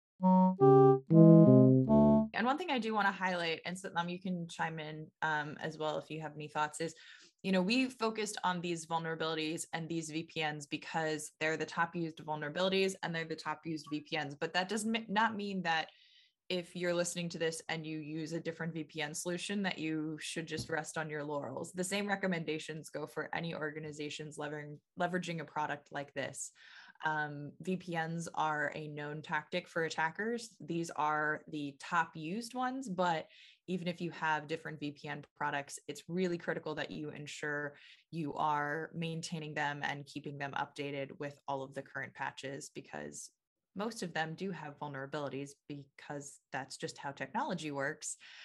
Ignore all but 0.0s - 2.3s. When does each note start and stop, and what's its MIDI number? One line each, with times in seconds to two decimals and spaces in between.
0.23 0.49 54
0.61 0.91 49
0.61 0.92 67
1.11 1.46 52
1.11 1.70 56
1.47 1.81 48
1.88 2.16 38
1.88 2.20 57